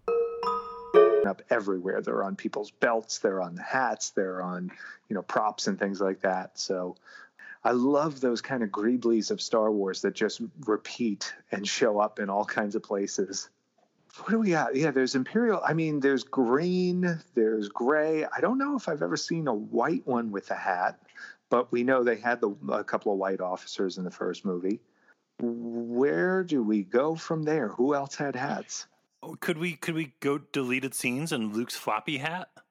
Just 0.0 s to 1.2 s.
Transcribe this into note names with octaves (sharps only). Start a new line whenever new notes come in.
A#4
B5 D#6
F4 G#4 A4 C#5 E5